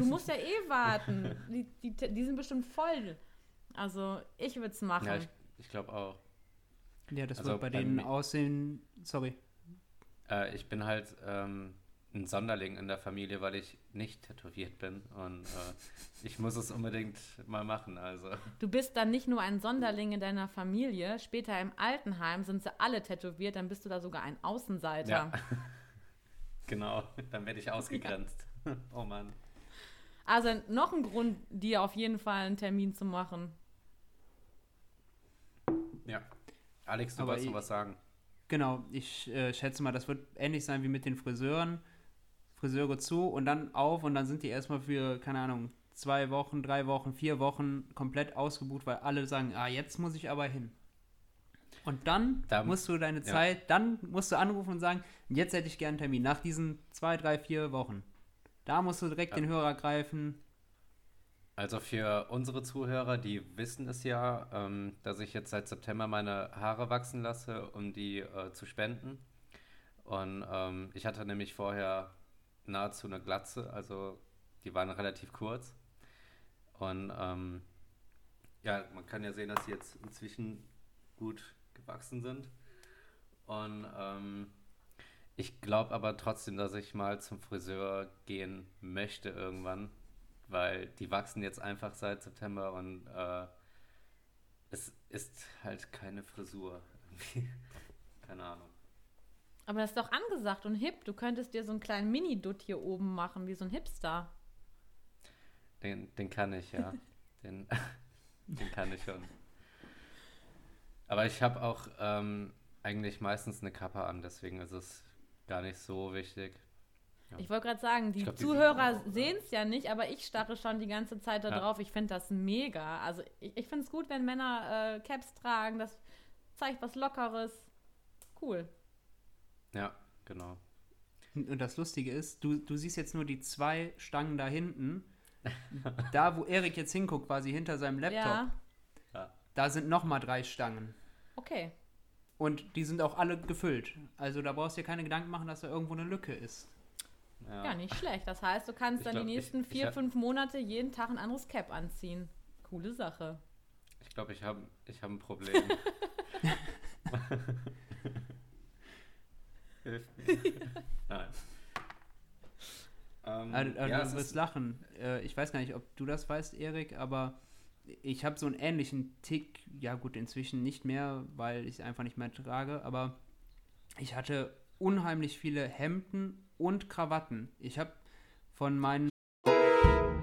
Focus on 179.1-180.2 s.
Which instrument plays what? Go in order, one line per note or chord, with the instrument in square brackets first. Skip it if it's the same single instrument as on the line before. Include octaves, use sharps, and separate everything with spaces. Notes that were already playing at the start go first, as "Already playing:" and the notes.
[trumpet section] E4 A#4 [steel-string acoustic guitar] G#4 B4 A#5
[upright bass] D2 D#3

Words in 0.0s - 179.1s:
musst ja eh warten. Die, die, die sind bestimmt voll. Also ich würde es machen. Ja, ich, ich glaube auch. Ja, das Also wird bei bei denen aussehen. Sorry. Äh, ich bin halt ähm, ein Sonderling in der Familie, weil ich nicht tätowiert bin. Und äh, ich muss es unbedingt mal machen. Also, Du bist dann nicht nur ein Sonderling in deiner Familie. Später im Altenheim sind sie alle tätowiert. Dann bist du da sogar ein Außenseiter. ja. genau. Dann werde ich ausgegrenzt. Oh Mann. Also noch ein Grund, dir auf jeden Fall einen Termin zu machen. Ja. Alex, du Aber wolltest noch was sagen. Genau, ich äh, schätze mal, das wird ähnlich sein wie mit den Friseuren. Friseure zu und dann auf und dann sind die erstmal für, keine Ahnung, zwei Wochen, drei Wochen, vier Wochen komplett ausgebucht, weil alle sagen, ah, jetzt muss ich aber hin. Und dann Da- musst du deine ja. Zeit, dann musst du anrufen und sagen, jetzt hätte ich gern einen Termin, nach diesen zwei, drei, vier Wochen. Da musst du direkt Ja. den Hörer greifen. Also für unsere Zuhörer, die wissen es ja, ähm, dass ich jetzt seit September meine Haare wachsen lasse, um die äh, zu spenden. Und ähm, ich hatte nämlich vorher nahezu eine Glatze, also die waren relativ kurz. Und ähm, ja, man kann ja sehen, dass sie jetzt inzwischen gut gewachsen sind. Und ähm, ich glaube aber trotzdem, dass ich mal zum Friseur gehen möchte irgendwann, weil die wachsen jetzt einfach seit September und äh, es ist halt keine Frisur. keine Ahnung. Aber das ist doch angesagt und hip. Du könntest dir so einen kleinen Mini-Dutt hier oben machen, wie so ein Hipster. Den, den kann ich, ja. Den, den kann ich schon. Aber ich habe auch ähm, eigentlich meistens eine Kappe an, deswegen ist es gar nicht so wichtig. Ja. Ich wollte gerade sagen, die glaub, Zuhörer sehen es ja nicht, aber ich starre schon die ganze Zeit da Ja. drauf. Ich finde das mega. Also ich, ich finde es gut, wenn Männer äh, Caps tragen. Das zeigt was Lockeres. Cool. Ja, genau. Und das Lustige ist, du, du siehst jetzt nur die zwei Stangen da hinten. da, wo Erik jetzt hinguckt, quasi hinter seinem Laptop, Ja, Ja. da sind nochmal drei Stangen. okay. Und die sind auch alle gefüllt. Also da brauchst du dir keine Gedanken machen, dass da irgendwo eine Lücke ist. Ja. Ja, nicht schlecht. Das heißt, du kannst Ich dann glaub, die ich- nächsten ich vier, hab- fünf Monate jeden Tag ein anderes Cap anziehen. Coole Sache. Ich glaube, ich habe ich hab ein Problem. Hilf mir. Nein. Ähm, Also, also ja, du wirst lachen. Äh, ich weiß gar nicht, ob du das weißt, Erik, aber ich habe so einen ähnlichen Tick. Ja gut, inzwischen nicht mehr, weil ich es einfach nicht mehr trage. Aber ich hatte unheimlich viele Hemden und Krawatten. Ich habe von meinen,